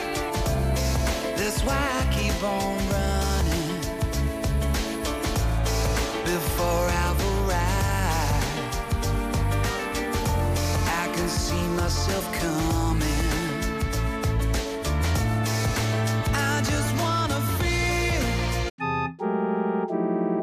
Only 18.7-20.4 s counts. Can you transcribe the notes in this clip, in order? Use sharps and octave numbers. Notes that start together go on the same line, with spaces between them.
E2 C3 G#4 A5 D#6
F#3 G#3 A3 G4 G#4 A#4
F3 F#3 A3 D#4 E4 G4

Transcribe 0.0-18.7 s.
That's why I keep on running before I've myself coming. I just wanna feel